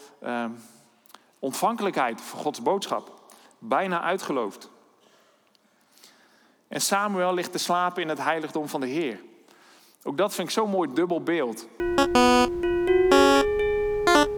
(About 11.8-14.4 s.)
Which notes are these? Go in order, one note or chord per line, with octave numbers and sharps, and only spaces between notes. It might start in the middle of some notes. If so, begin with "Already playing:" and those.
Already playing: F4
C#4
B3
F4
F#4
C#4 G#4
G#4
G#4
F4
D4